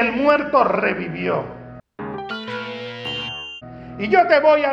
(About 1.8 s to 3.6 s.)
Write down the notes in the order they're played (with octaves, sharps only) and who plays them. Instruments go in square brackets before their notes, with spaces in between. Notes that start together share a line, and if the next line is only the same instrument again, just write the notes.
[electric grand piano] D#2 C#3 G#3
G4 G5
[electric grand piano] A3 F6 [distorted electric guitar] B4
[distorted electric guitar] A#2 [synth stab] B4
[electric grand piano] D2 [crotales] F7 G7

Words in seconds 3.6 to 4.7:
Y yo te voy a